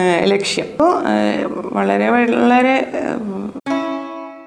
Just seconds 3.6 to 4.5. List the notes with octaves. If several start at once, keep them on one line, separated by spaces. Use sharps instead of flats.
C#4 E4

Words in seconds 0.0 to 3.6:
ലക്ഷ്യം. അപ്പോൾ വളരെ വളരെ